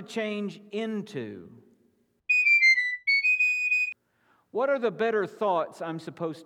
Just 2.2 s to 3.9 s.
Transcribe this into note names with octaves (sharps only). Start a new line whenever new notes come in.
D#7
D7
C7
B6
C#7
D#7
D#7
D#7